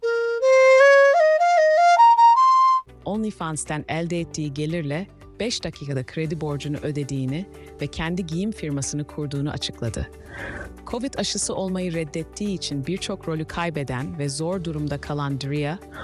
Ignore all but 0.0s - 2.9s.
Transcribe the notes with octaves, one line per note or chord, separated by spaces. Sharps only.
A#4
C5
C#5
F5
D#5
F5
D#5
F5
A#5
A#5
C6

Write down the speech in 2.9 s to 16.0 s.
OnlyFans'ten elde ettiği gelirle 5 dakikada kredi borcunu ödediğini ve kendi giyim firmasını kurduğunu açıkladı. Covid aşısı olmayı reddettiği için birçok rolü kaybeden ve zor durumda kalan Drea,